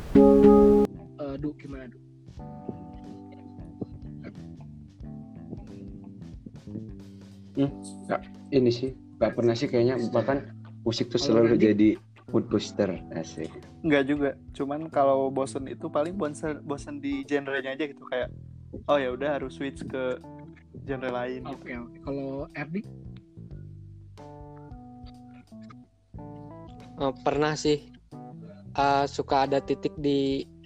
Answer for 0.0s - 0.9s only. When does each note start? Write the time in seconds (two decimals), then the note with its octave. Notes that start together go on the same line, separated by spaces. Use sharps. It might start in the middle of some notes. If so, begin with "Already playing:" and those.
0.15 G#3 C#4 G#4
0.43 G#3 C#4 G#4